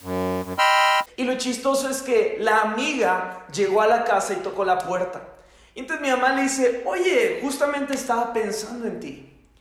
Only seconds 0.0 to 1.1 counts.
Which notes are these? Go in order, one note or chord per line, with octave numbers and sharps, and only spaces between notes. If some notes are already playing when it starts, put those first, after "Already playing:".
F#2
F#2
D#5 G5 B5 C6 E6 F6